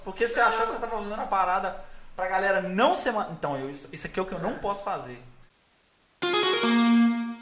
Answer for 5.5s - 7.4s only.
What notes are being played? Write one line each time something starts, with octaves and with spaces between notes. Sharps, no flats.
F4
G#4
F#4
A#4
A#3